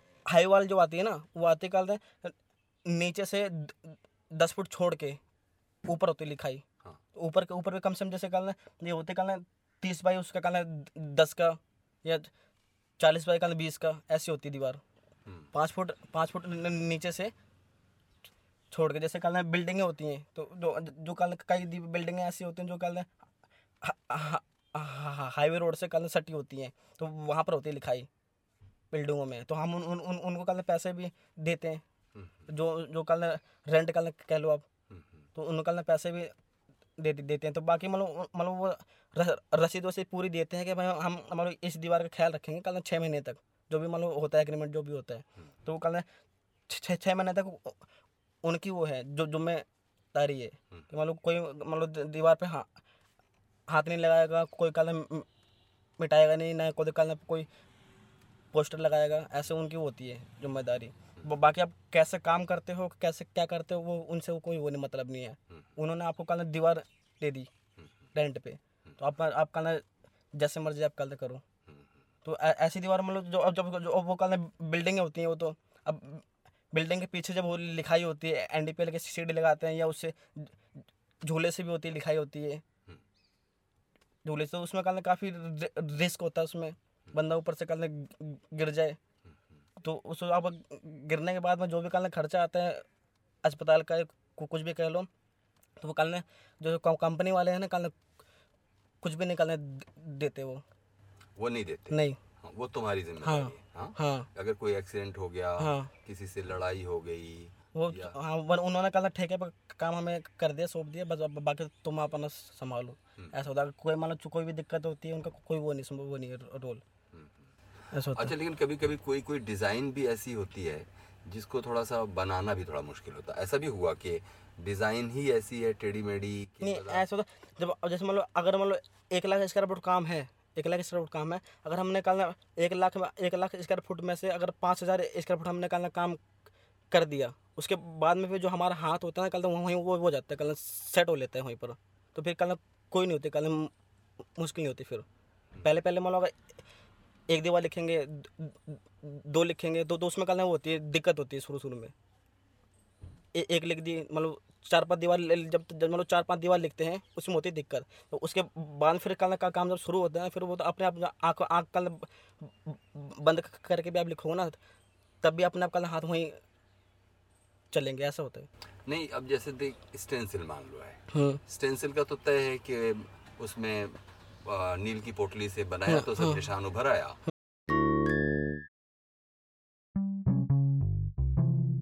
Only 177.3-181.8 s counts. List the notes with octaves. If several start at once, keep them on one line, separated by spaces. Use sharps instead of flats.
D2 E4 C#6 A#6
G#6 A6
G3
C3 F#3 G3 C#4
C#3 C#4
G1
C2
C3 E3 F3